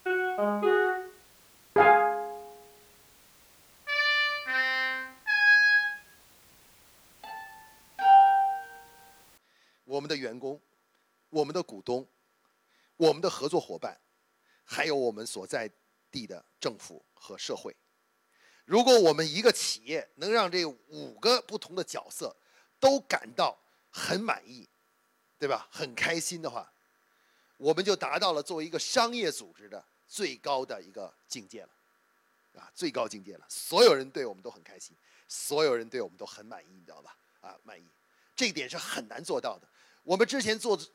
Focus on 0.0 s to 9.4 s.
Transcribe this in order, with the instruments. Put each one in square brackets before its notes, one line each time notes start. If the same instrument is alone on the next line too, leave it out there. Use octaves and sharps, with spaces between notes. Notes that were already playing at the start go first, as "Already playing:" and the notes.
[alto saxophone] F#4
G#3
[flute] F#4 [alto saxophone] G#4
[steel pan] G#4 F5 G#5
[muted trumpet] D5
C4
G#5
[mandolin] A5
A#4 G5